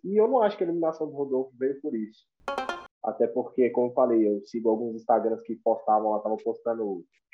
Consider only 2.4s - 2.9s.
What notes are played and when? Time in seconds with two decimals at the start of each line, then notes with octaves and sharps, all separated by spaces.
2.48 C#4
2.58 C4
2.69 F4